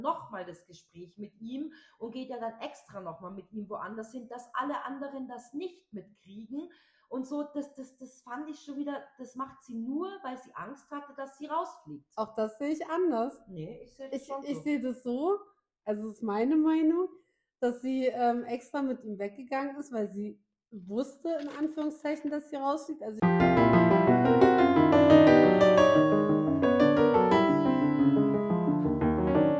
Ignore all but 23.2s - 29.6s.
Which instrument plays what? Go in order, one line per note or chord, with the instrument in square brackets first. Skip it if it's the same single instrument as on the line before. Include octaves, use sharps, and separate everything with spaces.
[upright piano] F3 [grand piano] G4
[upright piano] C2 [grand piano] F4
[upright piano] A#2 [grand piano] E4
[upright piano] F3 [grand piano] E4
[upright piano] G3 [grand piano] E4
[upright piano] B2 [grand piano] F#4
[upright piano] C4 [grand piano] A#4
[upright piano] C4 [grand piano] F#4
[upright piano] F#2 [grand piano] F4
[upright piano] D#3 [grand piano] E4
[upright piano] F#2 [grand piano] D4
[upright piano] D#3 [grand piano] D#4
[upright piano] B3 [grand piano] G4
[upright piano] F#3
[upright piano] F#3 [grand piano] D5
[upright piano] D#4 [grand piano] C#5
[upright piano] D#3
G#3
D#3
F#2
[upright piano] B3 [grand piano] C#5
[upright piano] D3 [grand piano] D5
[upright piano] B3 [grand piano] A#4
[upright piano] F#3 [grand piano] A4
[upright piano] G3 [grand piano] E4
[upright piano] D3
C4
D3
C#3
G#3
G#3
F3
D3
D#2
D#2
F#3
[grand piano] C#4
[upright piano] D#3 [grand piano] D4